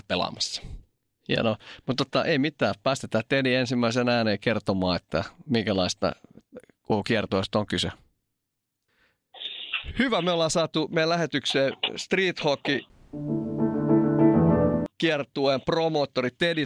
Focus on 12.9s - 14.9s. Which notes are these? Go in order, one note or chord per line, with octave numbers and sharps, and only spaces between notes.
D3
A3 E4 A4
D3
A3 E4 A4
D3
A3 E4 A4
D3
A3 E4 A4
E2
B2 A3 D4 A4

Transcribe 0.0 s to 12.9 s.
pelaamassa. Hienoa, mutta tota, ei mitään. Päästetään Tedi ensimmäisen ääneen kertomaan, että minkälaista kiertoista on kyse. Hyvä, me ollaan saatu meidän lähetykseen Street Hockey